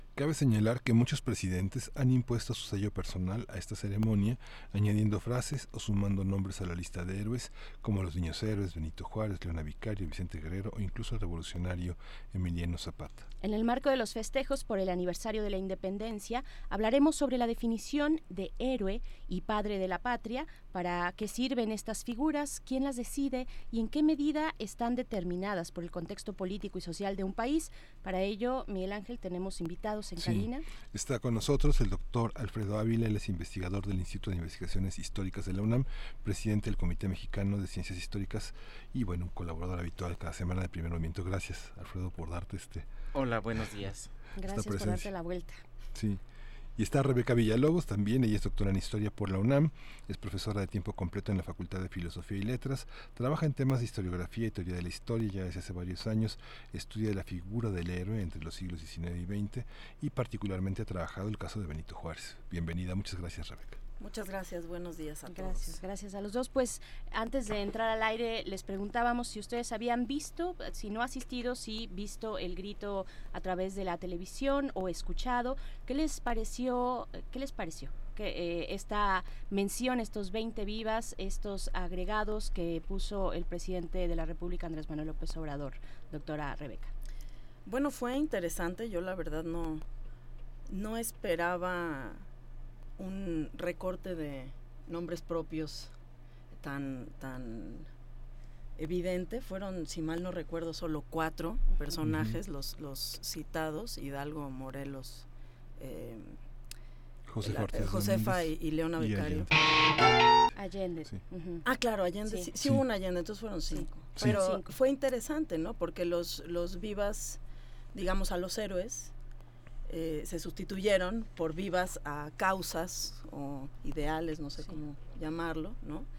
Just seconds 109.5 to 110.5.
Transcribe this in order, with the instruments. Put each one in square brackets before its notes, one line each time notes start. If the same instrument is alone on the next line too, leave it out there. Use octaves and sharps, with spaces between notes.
[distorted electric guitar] D#3 A4
[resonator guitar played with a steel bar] B2 A4 G5 [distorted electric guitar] F5
[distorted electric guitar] A#5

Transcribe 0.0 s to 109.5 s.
Cabe señalar que muchos presidentes han impuesto su sello personal a esta ceremonia, añadiendo frases o sumando nombres a la lista de héroes, como los niños héroes, Benito Juárez, Leona Vicario, Vicente Guerrero o incluso el revolucionario Emiliano Zapata. En el marco de los festejos por el aniversario de la independencia, hablaremos sobre la definición de héroe y padre de la patria, para qué sirven estas figuras, quién las decide y en qué medida están determinadas por el contexto político y social de un país. Para ello, Miguel Ángel, tenemos invitados en cabina. Está con nosotros el doctor Alfredo Ávila, él es investigador del Instituto de Investigaciones Históricas de la UNAM, presidente del Comité Mexicano de Ciencias Históricas y bueno, un colaborador habitual cada semana de Primer Movimiento. Gracias, Alfredo, por darte este... Hola, buenos días. Gracias por darte la vuelta. Sí. Y está Rebeca Villalobos también, ella es doctora en Historia por la UNAM, es profesora de tiempo completo en la Facultad de Filosofía y Letras, trabaja en temas de historiografía y teoría de la historia ya desde hace varios años, estudia la figura del héroe entre los siglos XIX y XX y particularmente ha trabajado el caso de Benito Juárez. Bienvenida, muchas gracias Rebeca. Muchas gracias, buenos días a todos. Gracias, gracias a los dos. Pues antes de entrar al aire les preguntábamos si ustedes habían visto, si no asistido, si visto el grito a través de la televisión o escuchado, ¿qué les pareció? ¿Qué les pareció? Que eh, esta mención, estos 20 vivas, estos agregados que puso el presidente de la República, Andrés Manuel López Obrador, doctora Rebeca. Bueno, fue interesante. Yo la verdad no, no esperaba un recorte de nombres propios tan, tan evidente. Fueron, si mal no recuerdo, solo cuatro personajes los, los citados, Hidalgo, Morelos, eh, Josefa y, Leona Vicario.